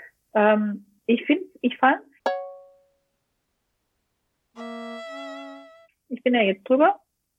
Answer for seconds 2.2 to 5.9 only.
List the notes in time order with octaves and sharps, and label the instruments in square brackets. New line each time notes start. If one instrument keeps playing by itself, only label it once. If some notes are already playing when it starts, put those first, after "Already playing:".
[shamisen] C#5 F#5
[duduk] A#3 [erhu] E5
[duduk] C#4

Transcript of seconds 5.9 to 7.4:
ich bin ja jetzt drüber,